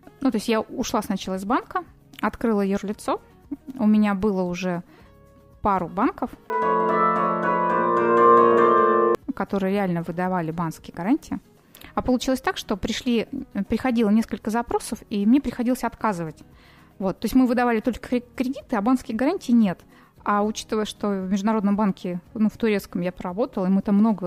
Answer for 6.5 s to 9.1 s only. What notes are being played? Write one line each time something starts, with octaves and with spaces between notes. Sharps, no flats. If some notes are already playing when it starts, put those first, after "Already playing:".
Already playing: A3 B4
F3 C#5 D#5
F5
F3 D5 E5
F3 C#5 D#5
F3 B4 C#5
A#2 C5 D5
A#2 A#4 C5
C5 D5
A#2
C#5 D#5
A3
C5 D5
A#2